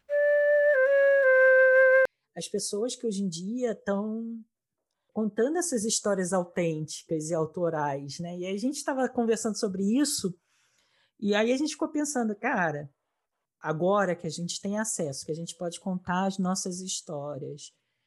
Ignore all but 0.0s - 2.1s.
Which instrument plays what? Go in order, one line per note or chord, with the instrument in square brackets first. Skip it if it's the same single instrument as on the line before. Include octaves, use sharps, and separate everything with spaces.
[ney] D5
C5
C#5
C5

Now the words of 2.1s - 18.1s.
as pessoas que hoje em dia estão contando essas histórias autênticas e autorais, né? E a gente estava conversando sobre isso e aí a gente ficou pensando, cara, agora que a gente tem acesso, que a gente pode contar as nossas histórias,